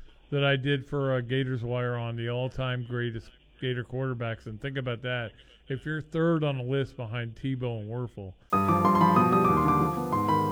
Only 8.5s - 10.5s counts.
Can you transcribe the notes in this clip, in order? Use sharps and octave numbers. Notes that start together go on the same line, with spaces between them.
G2 D#6
F3 D6
G2 C6
C6
F3 B5
B2 D#6
G3 D#6
D#2 D6
C6
D3 D6
F3
B3
G#2 C6
D#3 B5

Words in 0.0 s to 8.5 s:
that I did for uh, Gators Wire on the all-time greatest Gator quarterbacks. And think about that. If you're third on the list behind Tebow and Wuerffel,